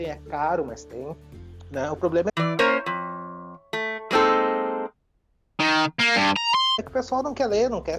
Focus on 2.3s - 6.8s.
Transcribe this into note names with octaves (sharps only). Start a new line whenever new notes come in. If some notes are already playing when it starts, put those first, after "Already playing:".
E3 D5
A#3 C#4 A#4 C5 C#5
F2
A3
G#3 A#3 C4 D#4 A4
D#3
A#3
G2
A#5
C6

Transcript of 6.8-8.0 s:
é que o pessoal não quer ler, não quer